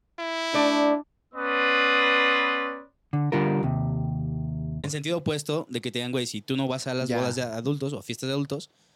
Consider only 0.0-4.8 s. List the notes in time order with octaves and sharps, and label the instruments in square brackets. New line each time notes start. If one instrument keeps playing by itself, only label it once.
[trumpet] E4
[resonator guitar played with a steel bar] A3 D5 [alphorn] D4
[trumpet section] B3 C#4 B4 D5 C6 D#6
[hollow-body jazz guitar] D3
D3 G3 F4 A#4
D#2 C3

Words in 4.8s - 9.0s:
en sentido opuesto de que te digan, güey, si tú no vas a las Ya. bodas de adultos o fiestas de adultos,